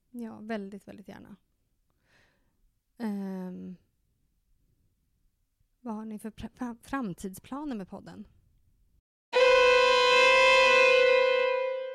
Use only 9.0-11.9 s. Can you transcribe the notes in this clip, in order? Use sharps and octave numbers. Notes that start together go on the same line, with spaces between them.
B4 C5